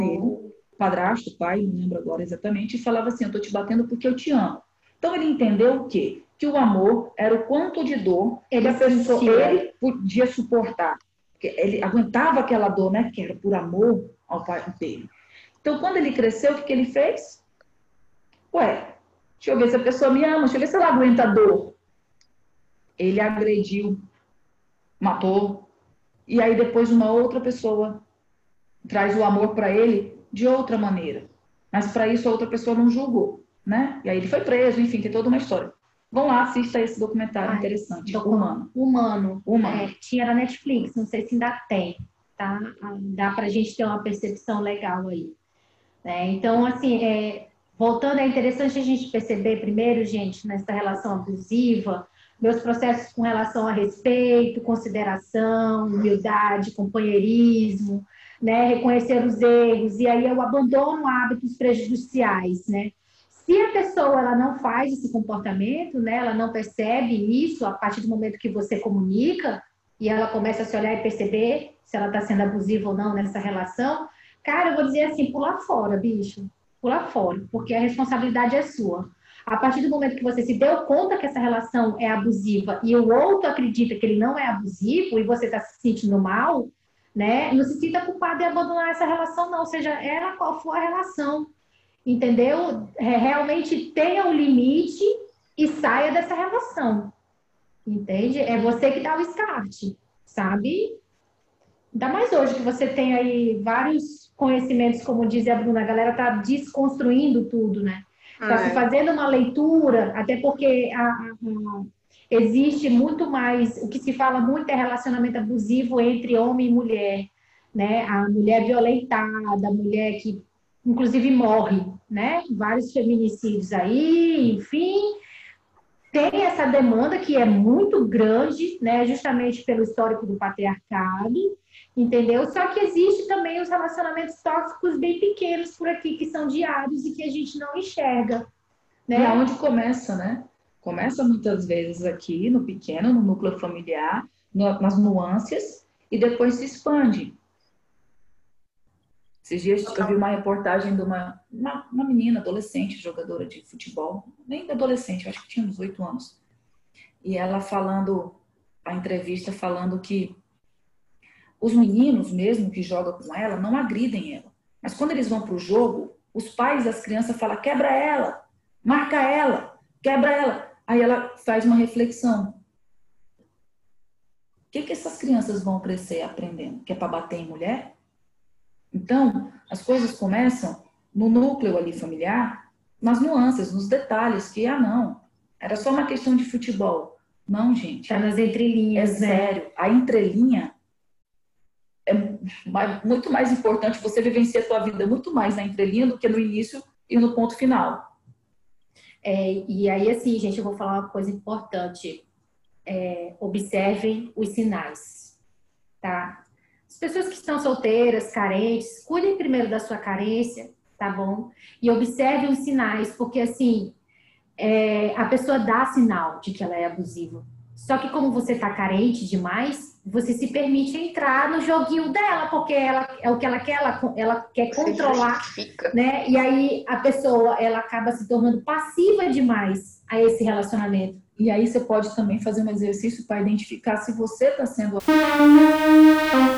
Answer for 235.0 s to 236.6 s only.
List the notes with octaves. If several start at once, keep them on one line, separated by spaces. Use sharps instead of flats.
D#4
D4
D4
D#4
D#4
C4